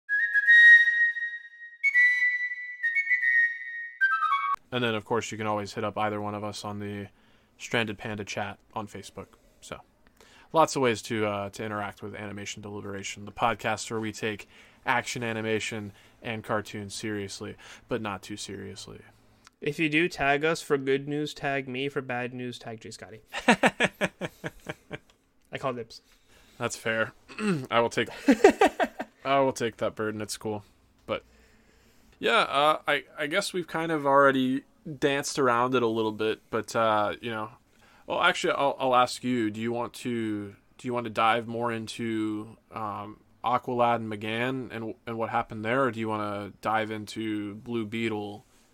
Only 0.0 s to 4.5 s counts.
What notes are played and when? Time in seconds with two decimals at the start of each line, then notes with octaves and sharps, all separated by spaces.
0.10 G#6
0.20 A#6
0.34 G#6
0.46 A#6
1.84 C#7
1.94 B6
2.83 A#6
2.95 C#7
3.10 B6
3.22 A#6
4.01 G6
4.11 E6
4.21 D#6
4.31 C#6